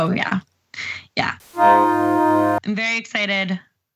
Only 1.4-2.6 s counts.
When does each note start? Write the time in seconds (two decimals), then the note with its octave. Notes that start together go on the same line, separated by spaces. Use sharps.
1.56 G#2 D#4 F4
1.88 G#2
2.20 G#2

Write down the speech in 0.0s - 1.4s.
Oh, yeah. Yeah.